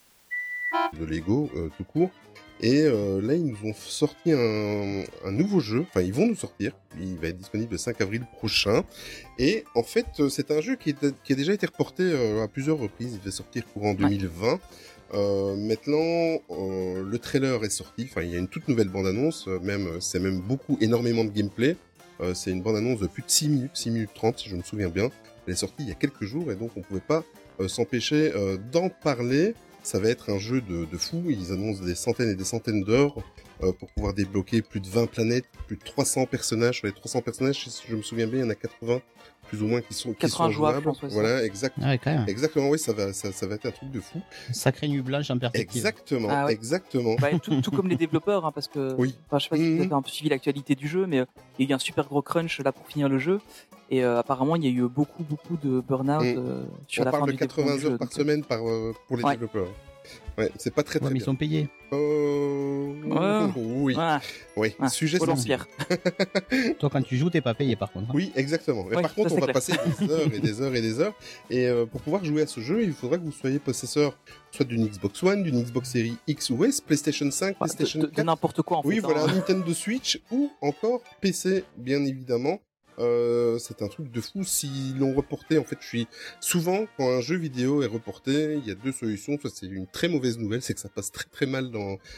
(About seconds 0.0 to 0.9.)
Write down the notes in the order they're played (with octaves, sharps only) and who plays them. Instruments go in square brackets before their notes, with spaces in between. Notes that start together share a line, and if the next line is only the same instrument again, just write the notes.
[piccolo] B6
[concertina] E4 F4 [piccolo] G5